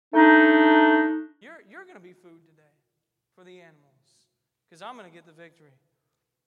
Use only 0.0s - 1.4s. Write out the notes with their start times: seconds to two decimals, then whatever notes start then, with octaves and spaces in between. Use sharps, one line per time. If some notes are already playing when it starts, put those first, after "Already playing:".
0.14 A3 D4 D#4